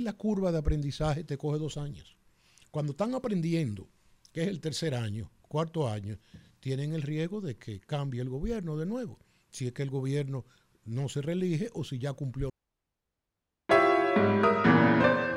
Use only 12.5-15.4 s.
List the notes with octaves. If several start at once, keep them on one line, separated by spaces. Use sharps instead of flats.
E4 F4 G4 C#5 E5
G#2 G3
A#4 E5 D#6
E2 A#2 C#3 E3
C5 D5